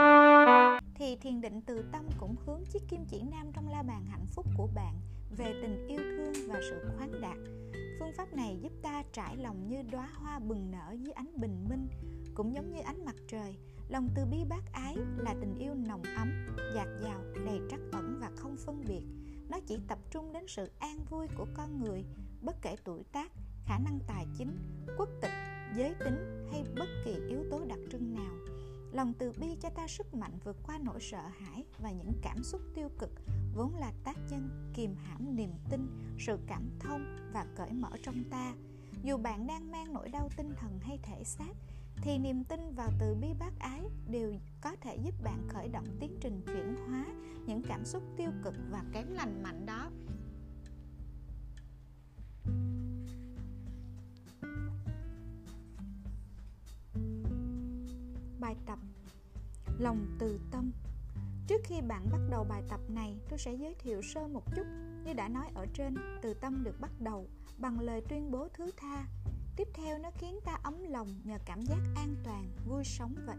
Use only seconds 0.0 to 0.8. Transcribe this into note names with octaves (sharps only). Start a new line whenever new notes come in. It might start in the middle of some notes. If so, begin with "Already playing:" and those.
Already playing: D4
B3